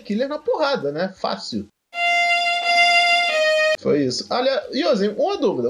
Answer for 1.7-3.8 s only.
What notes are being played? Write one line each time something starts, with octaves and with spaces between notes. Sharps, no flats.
F5
F5
D#5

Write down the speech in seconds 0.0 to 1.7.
Killer na porrada, né? Fácil.